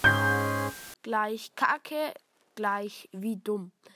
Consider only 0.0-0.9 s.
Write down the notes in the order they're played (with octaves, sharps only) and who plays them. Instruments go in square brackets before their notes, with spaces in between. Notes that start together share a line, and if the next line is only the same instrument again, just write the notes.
[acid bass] G#2 [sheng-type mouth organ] C#4 G#4 C6 [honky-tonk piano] G6